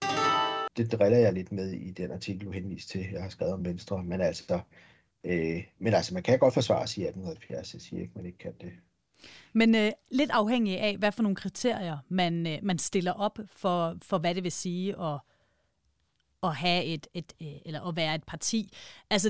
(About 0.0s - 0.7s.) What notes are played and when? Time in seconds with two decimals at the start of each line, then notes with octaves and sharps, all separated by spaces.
0.02 G4
0.09 D#4
0.17 A4
0.24 E4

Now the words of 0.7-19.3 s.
det driller jeg lidt med i den artikel, du henviste til, jeg har skrevet om Venstre, men altså, øh, men altså man kan godt forsvare sig i 1870, jeg siger ikke, man ikke kan det. Men øh, lidt afhængig af, hvad for nogle kriterier man, øh, man stiller op for, for, hvad det vil sige at, at have et, et øh, eller at være et parti. Altså